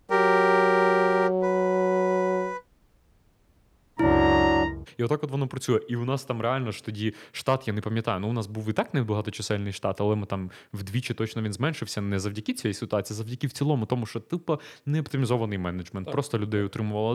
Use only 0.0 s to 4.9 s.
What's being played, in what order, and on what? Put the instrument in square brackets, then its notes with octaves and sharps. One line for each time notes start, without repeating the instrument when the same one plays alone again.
[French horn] F#3 [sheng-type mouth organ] G4 A#4
[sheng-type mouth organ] B4
[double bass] C#2 F#2 [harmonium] F#3 D4 [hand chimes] E4 [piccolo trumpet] A#5